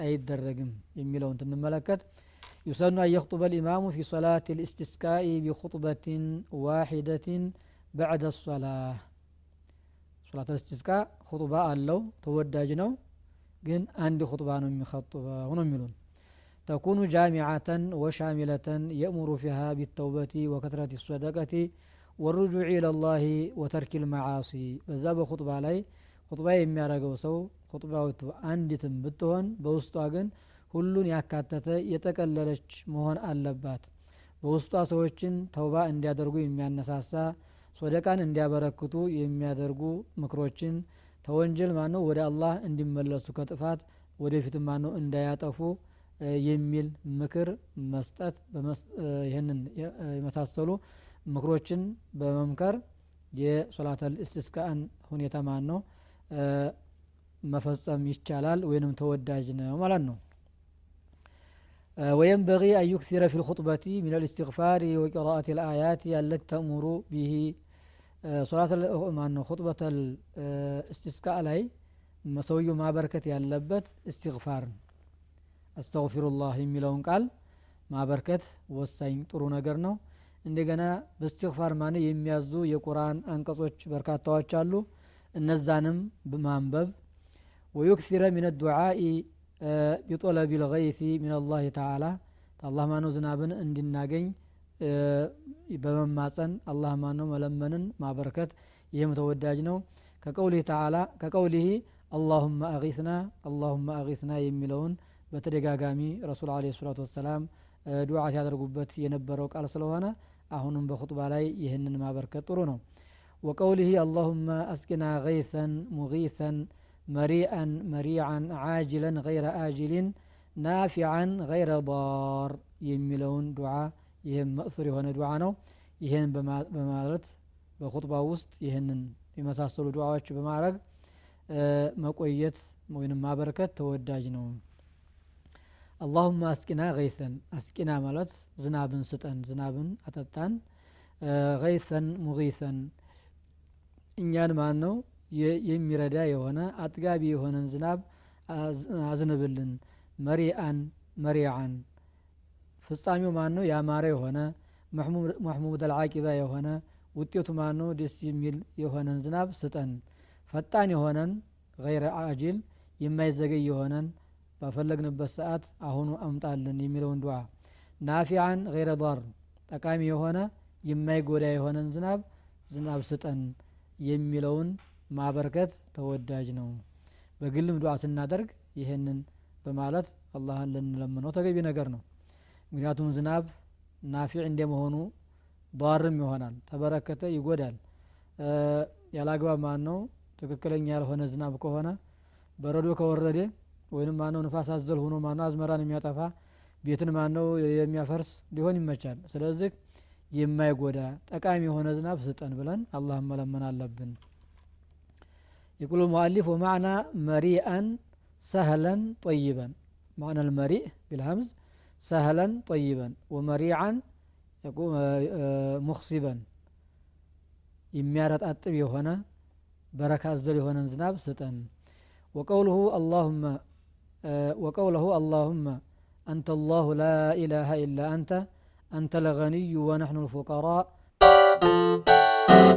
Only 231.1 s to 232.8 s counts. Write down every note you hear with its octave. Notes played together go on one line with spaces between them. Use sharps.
G4 C#5 D5 F5 F#5 B5
F3 A4
E4 A4 C#5 F#5 G5
F#2 A2 C3 E3 F#3